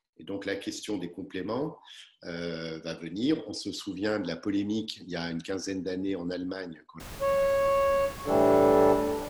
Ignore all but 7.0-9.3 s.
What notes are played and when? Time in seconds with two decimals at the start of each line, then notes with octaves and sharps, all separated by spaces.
7.22 C#5
8.26 A2 E3 G3 D4 A4